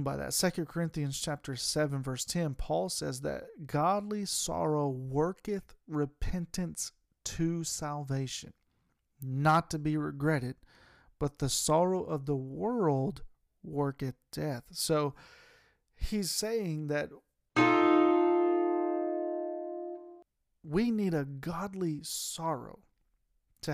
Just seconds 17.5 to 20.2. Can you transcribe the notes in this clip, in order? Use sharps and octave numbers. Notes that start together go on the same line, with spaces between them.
D#4 F4 A4